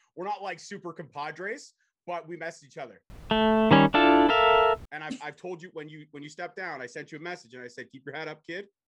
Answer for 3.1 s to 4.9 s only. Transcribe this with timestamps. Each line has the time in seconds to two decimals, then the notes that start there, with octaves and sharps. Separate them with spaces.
3.31 A3
3.71 D#3 G3 C#4
3.94 D4 E4 F4 A4 A5
4.29 A4 A#4 E5 F5